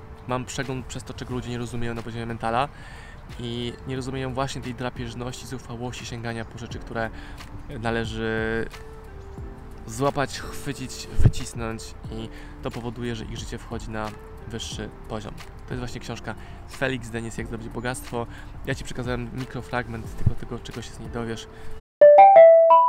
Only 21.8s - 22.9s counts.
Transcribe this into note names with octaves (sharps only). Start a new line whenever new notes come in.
D5
G5
E5
B5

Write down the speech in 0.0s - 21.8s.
mam przegląd przez to, czego ludzie nie rozumieją na poziomie mentala i nie rozumieją właśnie tej drapieżności, zuchwałości, sięgania po rzeczy, które należy złapać, chwycić, wycisnąć i to powoduje, że ich życie wchodzi na wyższy poziom. To jest właśnie książka Felix Denis, jak zrobić bogactwo. Ja Ci przekazałem mikrofragment tylko tego, czego się z niej dowiesz